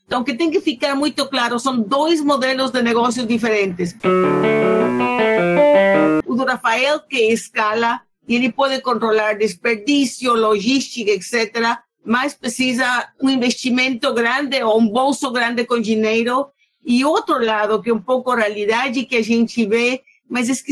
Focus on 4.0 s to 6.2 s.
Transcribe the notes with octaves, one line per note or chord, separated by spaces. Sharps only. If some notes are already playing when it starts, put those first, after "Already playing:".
F#3
D3
A3
F#3
B2
B3
A3
F3
D4
G3
D#3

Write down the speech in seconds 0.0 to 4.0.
Então, o que tem que ficar muito claro são dois modelos de negócios diferentes.